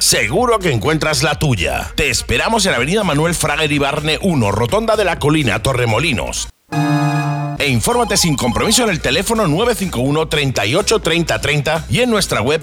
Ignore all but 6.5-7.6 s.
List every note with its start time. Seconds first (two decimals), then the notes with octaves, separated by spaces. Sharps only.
6.72 D3 D#3 D4 F5 G#5 D#6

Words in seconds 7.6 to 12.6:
E infórmate sin compromiso en el teléfono 951 38 30 30 y en nuestra web